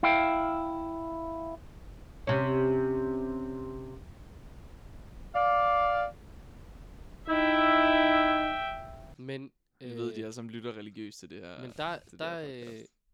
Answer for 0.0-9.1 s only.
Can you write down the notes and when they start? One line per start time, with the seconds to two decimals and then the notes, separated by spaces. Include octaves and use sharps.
0.03 E4 F5 G5
2.27 C3 C#4
5.35 D5 F5
7.29 D#4 E4 E5 G5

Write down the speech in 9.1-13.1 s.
Men, Jeg ved, de alle sammen lytter religiøst til det her. men der, der, her øh,